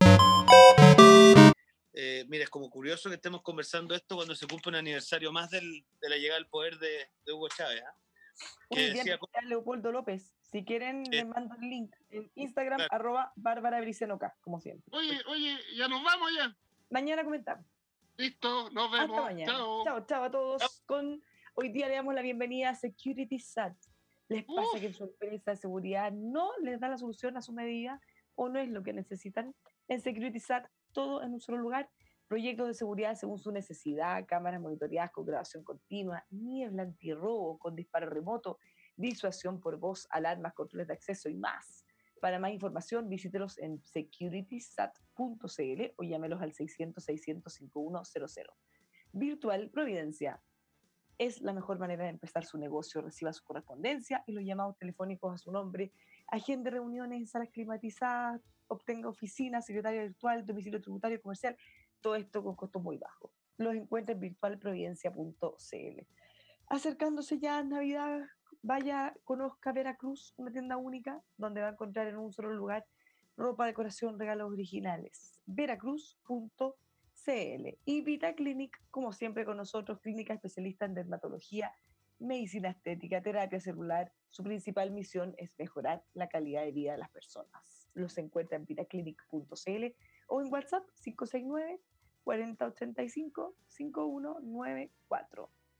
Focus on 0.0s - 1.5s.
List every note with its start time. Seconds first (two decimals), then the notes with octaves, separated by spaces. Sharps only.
0.01 G2 F#3
0.19 C6
0.48 C5 F#5 B5
0.78 D3 F#3
0.98 A3 G4 D6
1.35 C#3 G#3 D#4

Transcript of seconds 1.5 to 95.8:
Eh, mira, es como curioso que estemos conversando esto cuando se cumple un aniversario más del, de la llegada al poder de, Hugo Chávez. Que decía, Leopoldo López. Si quieren, eh, les mando el link en Instagram, arroba Bárbara Bricenoca, como siempre. Oye, oye, ya nos vamos ya. Mañana comentamos. Listo, nos vemos. Hasta mañana. Chao. Chao, chao a todos. Con, hoy día le damos la bienvenida a Security SAT. Les pasa que en su empresa de seguridad no les da la solución a su medida o no es lo que necesitan. En Securitizar todo en un solo lugar, proyectos de seguridad según su necesidad, cámaras monitoreadas con grabación continua, niebla antirrobo con disparo remoto, disuasión por voz, alarmas, controles de acceso y más. Para más información, visítelos en securitysat.cl o llámelos al 600-600-5100. Virtual Providencia es la mejor manera de empezar su negocio. Reciba su correspondencia y los llamados telefónicos a su nombre agende reuniones en salas climatizadas, obtenga oficina, secretaria virtual, domicilio tributario comercial, todo esto con costos muy bajos. Los encuentra en virtualprovidencia.cl. Acercándose ya a Navidad, vaya, conozca Veracruz, una tienda única donde va a encontrar en un solo lugar ropa, decoración, regalos originales. Veracruz.cl. Y Vita Clinic, como siempre con nosotros, clínica especialista en dermatología medicina estética, terapia celular. Su principal misión es mejorar la calidad de vida de las personas. Los encuentra en vitaclinic.cl o en WhatsApp 569 4085 5194.